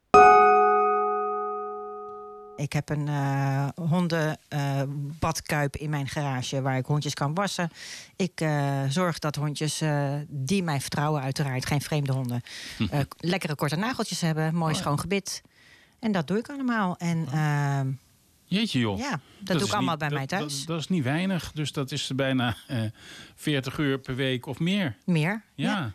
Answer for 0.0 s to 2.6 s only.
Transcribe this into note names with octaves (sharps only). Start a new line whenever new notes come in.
G#4 F#5 D#6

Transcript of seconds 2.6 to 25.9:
Ik heb een uh, hondenbadkuip uh, in mijn garage waar ik hondjes kan wassen. Ik uh, zorg dat hondjes die mij vertrouwen, uiteraard geen vreemde honden, lekkere korte nageltjes hebben, mooi Oh. schoon gebit. En dat doe ik allemaal. En uh, Jeetje joh. ja, dat, doe ik allemaal bij mij thuis. Dat, dat, is niet weinig. Dus dat is bijna uh, 40 uur per week of meer. Meer? Ja.